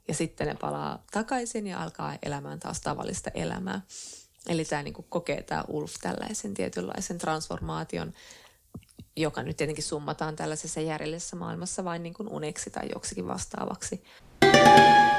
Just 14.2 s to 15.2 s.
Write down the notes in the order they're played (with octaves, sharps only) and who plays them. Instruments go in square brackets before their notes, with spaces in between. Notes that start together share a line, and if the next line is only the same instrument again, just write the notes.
[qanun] G4
D5
G#5
G#5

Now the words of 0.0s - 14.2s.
Ja sitten ne palaa takaisin ja alkaa elämään taas tavallista elämää. Eli tämä niin kuin kokee tämä Ulf tällaisen tietynlaisen transformaation joka nyt tietenkin summataan tällaisessa järjellisessä maailmassa vain niin kuin uneksi tai joksikin vastaavaksi.